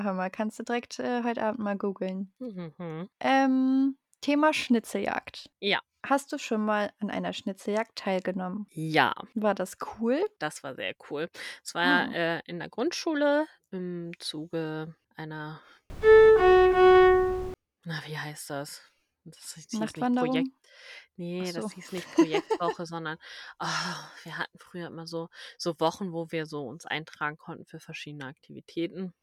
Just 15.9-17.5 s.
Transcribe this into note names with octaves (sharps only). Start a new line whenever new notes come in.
A4
F#4
F#4